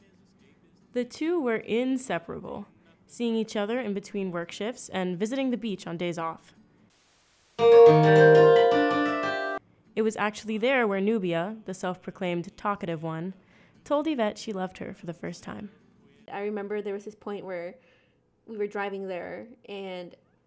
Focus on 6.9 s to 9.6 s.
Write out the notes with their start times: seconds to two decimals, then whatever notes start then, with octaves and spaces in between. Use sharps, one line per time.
7.59 A#3
7.72 C#5
7.86 D#3
8.03 G3
8.16 C5
8.35 F4
8.56 B5
8.71 D4
8.90 D4
9.05 E5
9.23 G4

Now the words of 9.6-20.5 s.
It was actually there where Nubia, the self proclaimed talkative one, told Yvette she loved her for the first time. I remember there was this point where we were driving there and